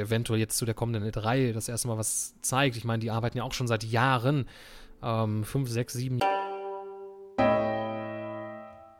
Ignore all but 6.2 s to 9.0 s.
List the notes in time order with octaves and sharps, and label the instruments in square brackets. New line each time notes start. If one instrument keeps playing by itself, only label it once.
[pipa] G3
[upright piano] A2 C#5 B5 [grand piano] D#5 E5 G5